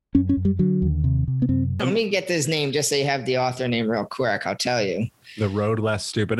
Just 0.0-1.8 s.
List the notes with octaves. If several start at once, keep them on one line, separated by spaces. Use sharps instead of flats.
F#2 C#4
C#4
F#2
G3
D3 F#3
D#2
C3
C3
B3
F#2 C4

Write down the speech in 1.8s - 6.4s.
um, Let me get this name just so you have the author name real quick. I'll tell you. The road less stupid.